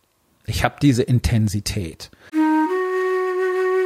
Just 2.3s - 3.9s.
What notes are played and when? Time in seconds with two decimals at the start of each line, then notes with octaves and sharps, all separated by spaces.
2.34 D#4
2.68 F#4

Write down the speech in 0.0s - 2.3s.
Ich habe diese Intensität.